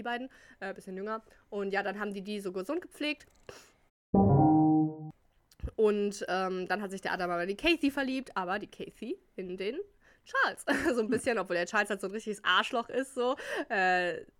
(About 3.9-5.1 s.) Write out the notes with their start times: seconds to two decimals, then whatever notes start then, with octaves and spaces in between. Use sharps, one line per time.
4.14 G3
4.22 G#2
4.29 C#3
4.37 D#3